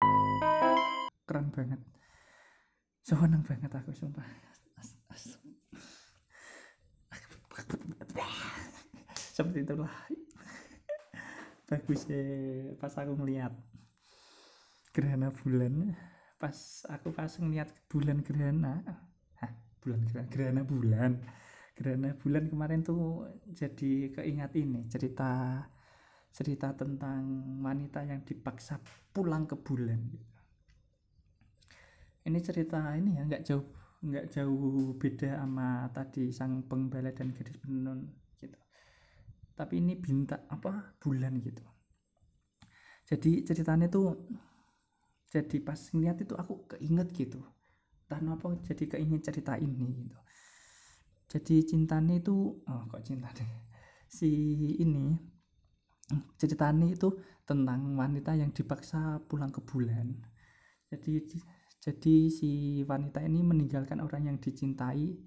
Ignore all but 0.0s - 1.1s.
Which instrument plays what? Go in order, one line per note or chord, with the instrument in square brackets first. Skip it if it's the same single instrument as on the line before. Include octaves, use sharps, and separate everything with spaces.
[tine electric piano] G#1 [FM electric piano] B5
[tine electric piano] D#4
C4 E4
C6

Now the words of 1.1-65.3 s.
keren banget. Senang banget aku sumpah. Seperti itulah. Bagus ya pas aku ngeliat gerhana bulan. Pas aku pas ngeliat bulan gerhana Hah, bulan gerhana, gerhana bulan. Gerhana bulan kemarin tuh jadi keingat ini cerita cerita tentang wanita yang dipaksa pulang ke bulan. Ini cerita ini ya nggak jauh nggak jauh beda sama tadi sang pengembala dan gadis penenun tapi ini bintang apa bulan gitu. Jadi ceritanya tuh jadi pas ngeliat itu aku keinget gitu. Entah apa jadi keingin cerita ini gitu. Jadi cintanya itu oh kok cinta deh si ini ceritanya itu tentang wanita yang dipaksa pulang ke bulan. Jadi jadi si wanita ini meninggalkan orang yang dicintai